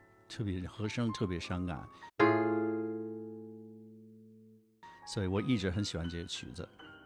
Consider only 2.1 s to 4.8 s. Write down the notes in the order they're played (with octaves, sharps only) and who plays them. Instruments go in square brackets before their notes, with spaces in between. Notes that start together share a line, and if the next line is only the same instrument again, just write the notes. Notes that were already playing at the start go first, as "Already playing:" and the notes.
[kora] A2 F4 G#4 F5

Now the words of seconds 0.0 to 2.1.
特别和声特别伤感，